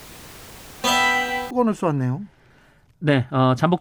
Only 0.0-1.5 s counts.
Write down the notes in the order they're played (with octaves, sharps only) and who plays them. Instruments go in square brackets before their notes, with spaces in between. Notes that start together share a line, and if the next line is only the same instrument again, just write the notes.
[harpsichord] B3 E5 [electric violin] G5 B5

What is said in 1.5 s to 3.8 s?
건을 쏘았네요. 네, 어, 잠복